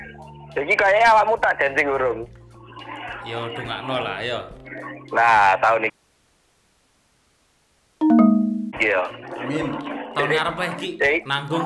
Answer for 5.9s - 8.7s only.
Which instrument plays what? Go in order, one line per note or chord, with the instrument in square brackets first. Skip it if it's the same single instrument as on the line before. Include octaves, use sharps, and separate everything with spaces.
[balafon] D#4
A#3
G#3